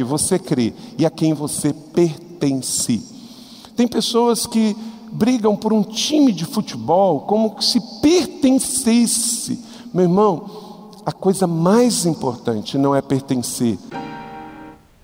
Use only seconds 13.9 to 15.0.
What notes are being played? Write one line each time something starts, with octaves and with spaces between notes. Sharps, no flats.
F1 D#3 A#3 C#4 G5 A#5